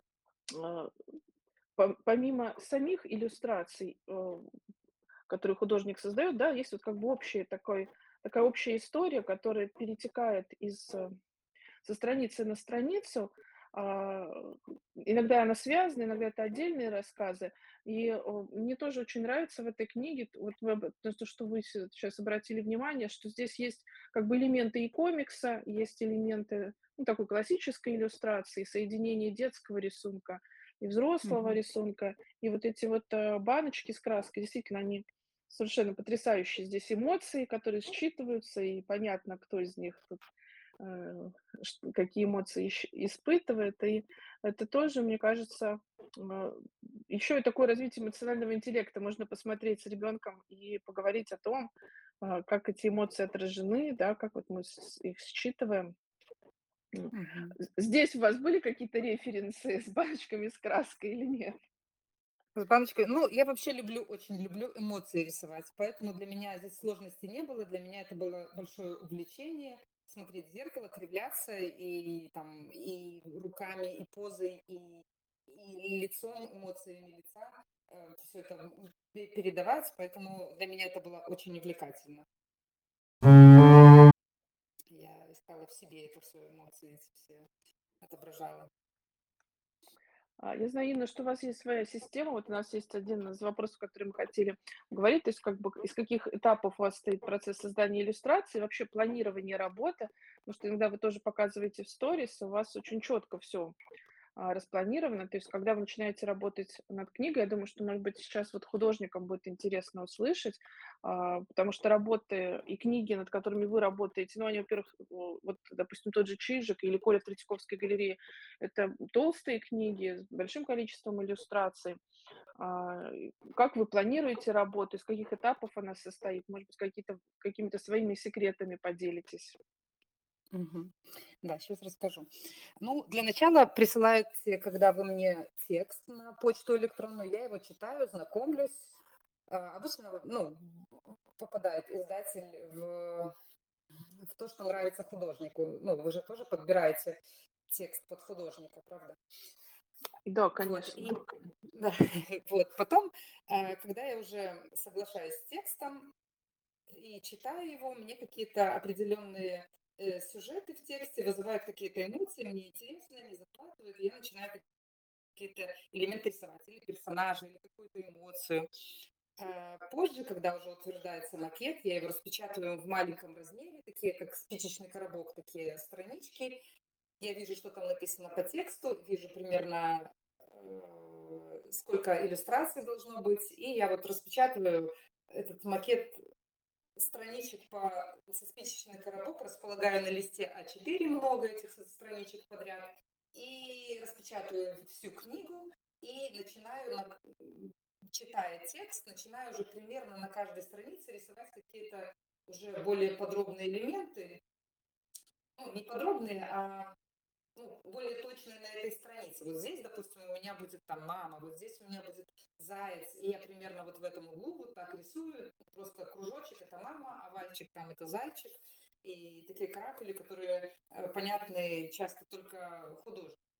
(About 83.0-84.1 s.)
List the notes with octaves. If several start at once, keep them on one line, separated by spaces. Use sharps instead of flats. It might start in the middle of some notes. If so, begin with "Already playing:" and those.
C#3
D3